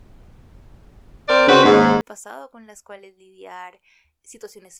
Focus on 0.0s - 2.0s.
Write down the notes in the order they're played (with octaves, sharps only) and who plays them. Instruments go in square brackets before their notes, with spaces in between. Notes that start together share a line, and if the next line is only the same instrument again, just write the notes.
[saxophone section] C4 A#4 D5
[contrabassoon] C#3 [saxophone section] C4 F#4 B4
[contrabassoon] D#2 [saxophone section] G#2